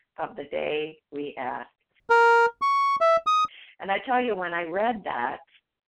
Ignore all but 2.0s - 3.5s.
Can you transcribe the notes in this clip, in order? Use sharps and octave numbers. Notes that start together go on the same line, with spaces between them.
A#4
C#6
E5
D#6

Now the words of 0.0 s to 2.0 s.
of the day we ask.